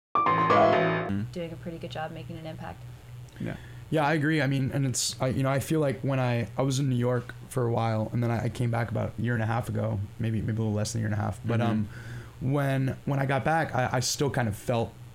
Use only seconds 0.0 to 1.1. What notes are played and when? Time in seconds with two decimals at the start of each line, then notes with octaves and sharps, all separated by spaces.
0.15 D6
0.26 A1 C6
0.38 C6
0.50 A2 E3 G#3 D6
0.56 F5
0.61 E5
0.73 A1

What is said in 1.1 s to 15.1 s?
Mhm. doing a pretty good job making an impact. Yeah. Yeah, I agree. I mean, and it's I, you know I feel like when I I was in New York for a while, and then I, I came back about a year and a half ago, maybe maybe a little less than a year and a half. But Mhm. um, when when I got back, I, I still kind of felt